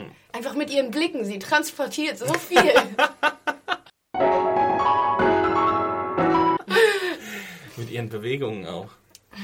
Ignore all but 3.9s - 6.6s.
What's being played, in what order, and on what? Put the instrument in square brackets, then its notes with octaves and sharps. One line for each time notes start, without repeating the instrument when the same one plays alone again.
[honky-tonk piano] F#5
[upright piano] F#3 C#4 G#4 [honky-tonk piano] E5
[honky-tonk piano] C#5
E5
G#5
G#5
C#6
B5
C#6
[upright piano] F#2 F#3 C#4 E4 G#4 [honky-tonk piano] F#6
[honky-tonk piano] E6
C#6
E6
[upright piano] E3 C#4 F#4 [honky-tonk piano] E6
[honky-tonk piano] B5